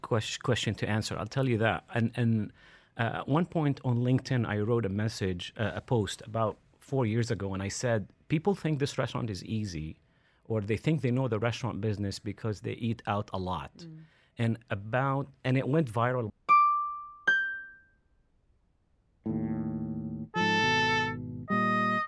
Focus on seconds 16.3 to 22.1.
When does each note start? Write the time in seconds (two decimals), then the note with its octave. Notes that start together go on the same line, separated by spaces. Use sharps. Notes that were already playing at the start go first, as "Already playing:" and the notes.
16.49 D6
17.27 G6
19.26 D#2 A2
20.36 G#2 F3 A4
20.62 G#1 B2
21.50 A#2 G3 D#5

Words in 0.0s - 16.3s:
question to answer. I'll tell you that. And, and uh, at one point on LinkedIn, I wrote a message, uh, a post about four years ago, and I said, People think this restaurant is easy, or they think they know the restaurant business because they eat out a lot. And about, and it went viral